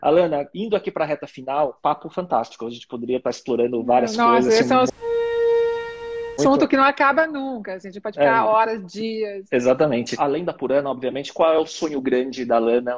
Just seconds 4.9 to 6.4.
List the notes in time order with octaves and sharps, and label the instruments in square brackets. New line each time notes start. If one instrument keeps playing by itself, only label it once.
[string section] A#4